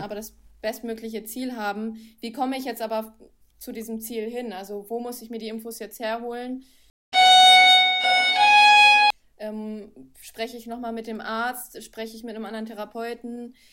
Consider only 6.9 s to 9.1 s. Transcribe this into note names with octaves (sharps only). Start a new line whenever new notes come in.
F#5
F#5
G#5